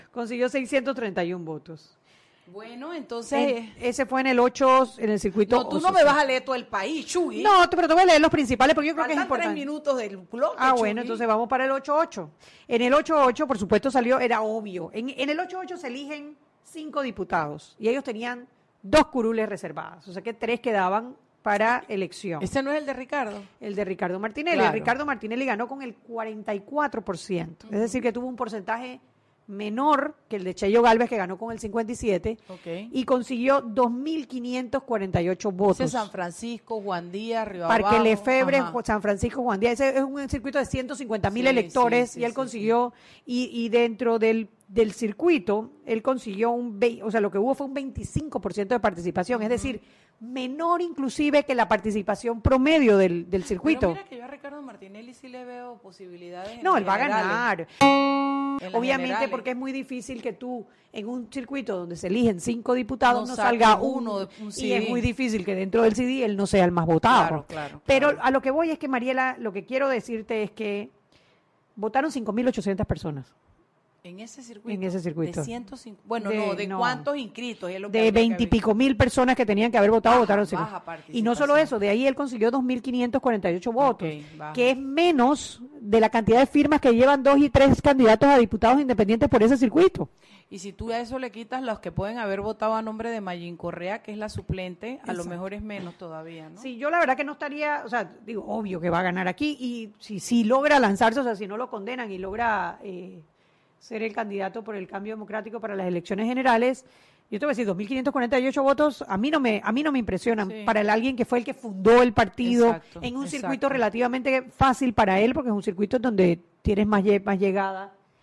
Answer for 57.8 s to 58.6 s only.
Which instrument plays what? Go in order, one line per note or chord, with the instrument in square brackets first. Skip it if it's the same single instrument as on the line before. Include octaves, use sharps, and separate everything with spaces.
[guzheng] C#4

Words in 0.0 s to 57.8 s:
Consiguió 631 votos. Bueno, entonces... En- ese fue en el 8, en el circuito. no, tú no me vas a leer todo el país, Chuy. No, pero te voy a leer los principales porque yo creo que es Faltan tres importante. minutos del bloque, Ah, Chuy. bueno, entonces vamos para el 8-8. En el 8-8, por supuesto, salió, era obvio. En, en el 8-8 se eligen cinco diputados y ellos tenían dos curules reservadas, o sea que tres quedaban para elección. Ese no es el de Ricardo. El de Ricardo Martinelli. Claro. Ricardo Martinelli ganó con el 44%, es decir, que tuvo un porcentaje menor que el de Cheyo Galvez, que ganó con el 57%, Ok. y consiguió 2.548 votos. Ese es San Francisco, Juan Díaz, Río Parque. Lefebre, Ajá. San Francisco, Juan Díaz. Ese es un circuito de 150 mil Sí, electores sí, sí, y él consiguió, Y, y dentro del, del circuito, él consiguió un, o sea, lo que hubo fue un 25% de participación, es decir, menor inclusive que la participación promedio del, del Pero circuito. mira que yo a Ricardo Martinelli sí le veo posibilidades. No, él va a ganar.